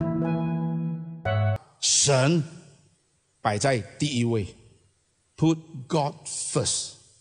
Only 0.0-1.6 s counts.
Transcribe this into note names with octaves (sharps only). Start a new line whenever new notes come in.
D#3 E3 A#3 E4
B4 G#5
G#2 C#5 E5 F#5